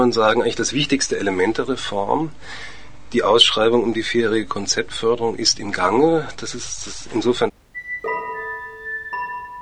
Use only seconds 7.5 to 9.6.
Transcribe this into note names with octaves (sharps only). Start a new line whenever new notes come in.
B6
A4 E5 B5
A6
B5